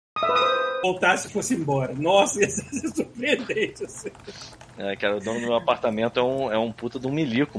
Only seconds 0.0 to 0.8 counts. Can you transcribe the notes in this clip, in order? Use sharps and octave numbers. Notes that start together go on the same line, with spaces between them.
D#6
E5
B4
D#6
C5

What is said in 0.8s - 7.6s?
voltasse e fosse embora. Nossa, ia ser surpreendente. Assim. É, cara, o dono do meu apartamento é um, é um puta de um milico,